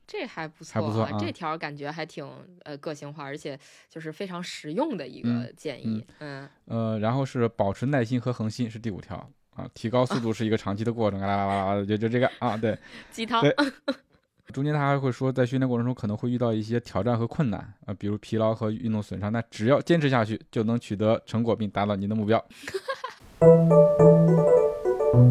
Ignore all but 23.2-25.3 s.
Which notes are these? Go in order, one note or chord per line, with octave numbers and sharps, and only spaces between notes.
E3 B4 E5
A4 D5
E3 A4 D5
F#4 B4
A4 D5
B4 E5
A4 D5
F#4 B4
A4 D5
B2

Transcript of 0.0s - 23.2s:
这还不错，还不错啊这条感觉还挺呃个性化，而且就是非常实用的一个嗯建议。嗯呃，然后是保持耐心和恒心是第五条啊，提高速度是一个长期的过程，啦啦啦啦，就就这个啊，对。鸡汤。对中间他还会说，在训练过程中可能会遇到一些挑战和困难啊，比如疲劳和运动损伤，那只要坚持下去，就能取得成果并达到您的目标。